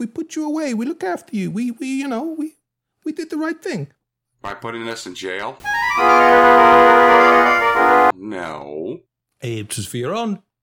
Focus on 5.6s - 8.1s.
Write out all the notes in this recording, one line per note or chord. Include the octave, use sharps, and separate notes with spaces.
G#5
A#5
B5
D6
B3 F4 G#4 B5 D#6
D6 F6
D#5 F#5
B4
B4
A#4
B4
A#4
B4
A#4 D5
D5 F5
D#5 F#5
D5 F5
A#4 D5
B3 D4 F4 G#4 A#4
B4